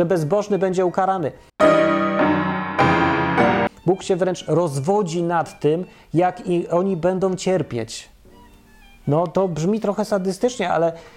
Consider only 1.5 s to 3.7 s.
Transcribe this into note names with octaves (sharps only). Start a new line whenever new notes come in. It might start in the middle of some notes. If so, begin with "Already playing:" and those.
G2 E3 G3 D#5
F#2 D#3 F#3
F2 C#3 E3 G#3 G5
C2 A#2 G3 A#3 F#5